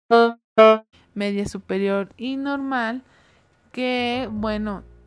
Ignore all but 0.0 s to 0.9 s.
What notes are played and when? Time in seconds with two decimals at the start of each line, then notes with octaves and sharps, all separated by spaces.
0.11 A#3
0.58 A3